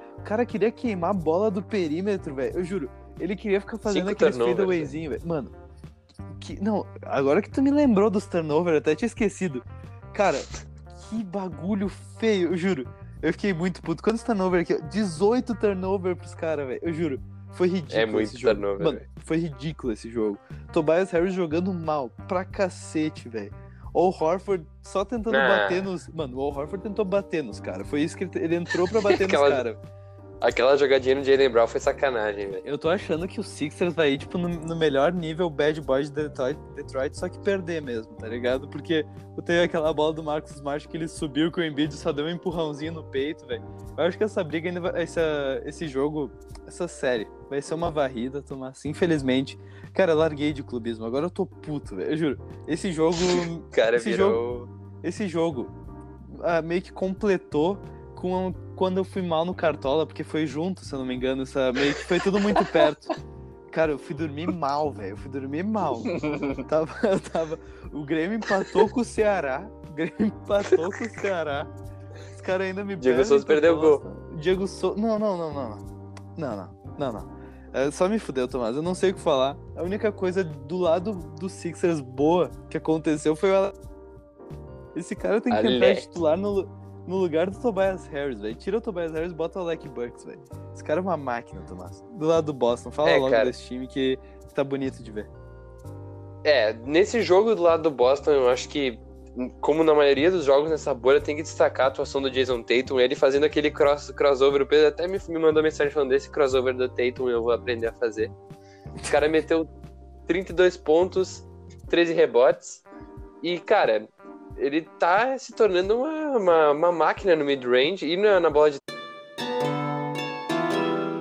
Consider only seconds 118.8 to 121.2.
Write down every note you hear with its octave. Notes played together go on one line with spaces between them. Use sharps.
D5
B3 A5 A#5
D3 A4
C#5 A5
E3 B3 F4
G3 G#3 E5